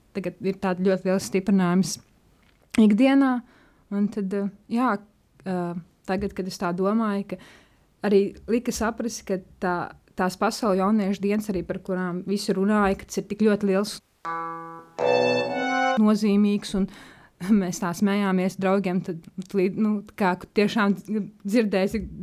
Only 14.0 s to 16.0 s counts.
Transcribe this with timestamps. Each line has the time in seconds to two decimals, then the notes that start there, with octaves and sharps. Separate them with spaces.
14.25 E3
14.99 B1 E2 B2 A5
15.48 C4 F#5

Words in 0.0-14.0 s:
tagad ir tāds ļoti liels stiprinājums ikdienā. Un tad, uh, jā, uh, tagad, kad es tā domāju, ka arī lika saprast, ka tā, tās pasaules jauniešu dienas, arī par kurām visi runāja, ka tas ir tik ļoti liels,